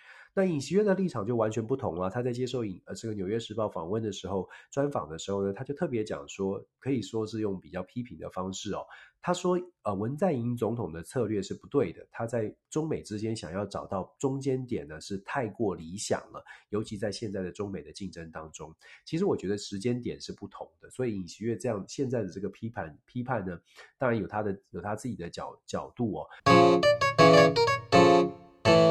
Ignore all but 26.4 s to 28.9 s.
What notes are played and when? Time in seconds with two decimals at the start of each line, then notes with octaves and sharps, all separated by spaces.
26.47 C#3 F3 C#5
26.83 D5
27.01 C#5
27.19 C#3 E3 C#5
27.33 D5
27.37 C#5
27.56 A#4
27.67 C#5
27.93 C#3 F3 A4
28.65 A2 E3 A4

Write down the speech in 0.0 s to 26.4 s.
那尹锡悦的立场就完全不同了。他在接受尹呃这个《纽约时报》访问的时候，专访的时候呢，他就特别讲说，可以说是用比较批评的方式哦。他说：“呃，文在寅总统的策略是不对的。他在中美之间想要找到中间点呢，是太过理想了。尤其在现在的中美的竞争当中，其实我觉得时间点是不同的。所以尹锡悦这样现在的这个批判批判呢，当然有他的有他自己的角角度哦。